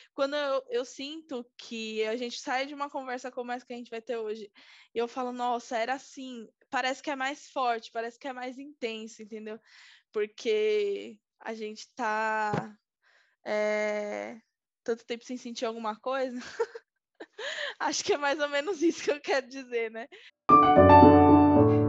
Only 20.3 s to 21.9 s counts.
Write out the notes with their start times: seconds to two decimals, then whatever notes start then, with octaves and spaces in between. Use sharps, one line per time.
20.49 D3 D6
20.63 F#5
20.76 F#2 D5
20.89 A5
21.02 D3
21.29 D3
21.56 A2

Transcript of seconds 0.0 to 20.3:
quando eu, eu sinto que a gente sai de uma conversa como essa que a gente vai ter hoje, e eu falo, nossa, era assim, parece que é mais forte, parece que é mais intenso, entendeu? Porque a gente tá é, tanto tempo sem sentir alguma coisa. Acho que é mais ou menos isso que eu quero dizer, né?